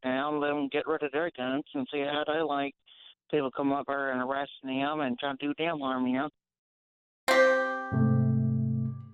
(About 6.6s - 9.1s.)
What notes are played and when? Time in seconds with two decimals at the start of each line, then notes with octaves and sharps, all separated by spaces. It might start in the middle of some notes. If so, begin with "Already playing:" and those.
7.28 C4 G4
7.92 G#2 C3 A3